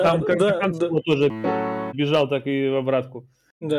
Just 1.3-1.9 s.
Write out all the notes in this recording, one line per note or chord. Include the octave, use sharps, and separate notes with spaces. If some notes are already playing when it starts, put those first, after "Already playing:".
Already playing: A2
F#3 C#4 F#4 A4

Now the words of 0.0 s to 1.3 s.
Там как да, Хан да, тоже